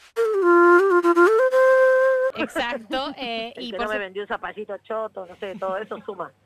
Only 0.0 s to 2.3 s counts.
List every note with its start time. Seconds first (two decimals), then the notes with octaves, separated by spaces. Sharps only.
0.17 A#4
0.25 A4
0.34 G4
0.42 F4
0.79 G4
0.91 F4
1.03 F4
1.15 F4
1.27 A4
1.39 C5
1.51 C5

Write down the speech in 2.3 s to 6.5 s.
Exacto, eh, El y, que por no me vendió un zapallito choto, no sé, todo eso suma.